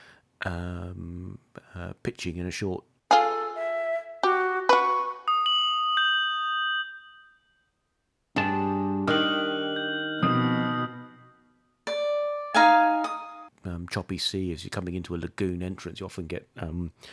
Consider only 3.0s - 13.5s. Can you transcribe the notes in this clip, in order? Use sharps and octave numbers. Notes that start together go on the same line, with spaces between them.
F4 G#4 A4
E5
F#4 G4
F#4 B4 C#6
D#6
F#7
G6
G2 D4 G#4 A5
D#3 D4 G4 D#5 F6 F#6 F#7
G6
B2 F3 C4 D#6
D5
D#4 F5 G#5
D#6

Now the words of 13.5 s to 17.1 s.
um, choppy sea as you're coming into a lagoon entrance, you often get um,